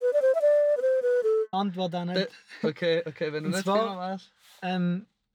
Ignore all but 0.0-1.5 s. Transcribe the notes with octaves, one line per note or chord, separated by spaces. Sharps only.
B4
D5
C5
E5
D5
B4
C5
B4
A4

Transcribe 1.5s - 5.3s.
Antwort auch nicht. Okay, okay, wenn du Und nicht zwar, warst. Ähm,